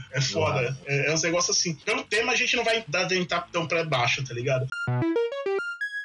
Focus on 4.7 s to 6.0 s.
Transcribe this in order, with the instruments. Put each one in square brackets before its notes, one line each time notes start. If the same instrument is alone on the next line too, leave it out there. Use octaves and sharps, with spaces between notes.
[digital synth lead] F6
B2
E4
A#4
C#5
G4
F6
G#6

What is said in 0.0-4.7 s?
É foda. É, é uns negócios assim. Pelo tema, a gente não vai dar entrar tão pra baixo, tá ligado?